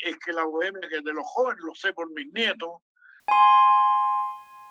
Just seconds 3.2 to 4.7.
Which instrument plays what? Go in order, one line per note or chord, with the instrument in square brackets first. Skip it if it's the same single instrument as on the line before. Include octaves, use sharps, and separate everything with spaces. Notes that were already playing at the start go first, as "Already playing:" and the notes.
[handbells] G#5 C6